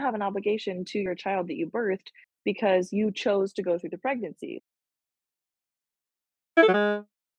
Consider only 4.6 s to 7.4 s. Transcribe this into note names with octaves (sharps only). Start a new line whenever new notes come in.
E4
A4
F#3
G#3